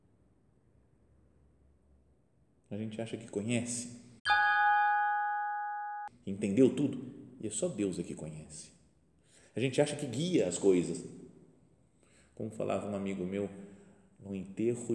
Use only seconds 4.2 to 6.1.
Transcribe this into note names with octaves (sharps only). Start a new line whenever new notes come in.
G#5 D#6 F#6 G#6 G7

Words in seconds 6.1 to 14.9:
entendeu tudo, e é só Deus é que conhece. A gente acha que guia as coisas. Como falava um amigo meu no enterro